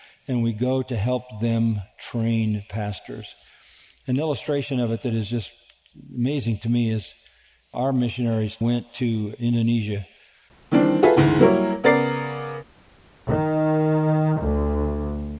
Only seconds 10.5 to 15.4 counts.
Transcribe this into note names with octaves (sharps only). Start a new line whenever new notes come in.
D#3 E3 G3 C4 D4
F4 F#4 G#4 A4 B4 E5
F#1 D2 G#2 E3
F#3 G3 A#3 E4 A#4 C#5
C#3 B3 A#4 D5 A6 C7
D#3
D2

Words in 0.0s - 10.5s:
and we go to help them train pastors. An illustration of it that is just amazing to me is our missionaries went to Indonesia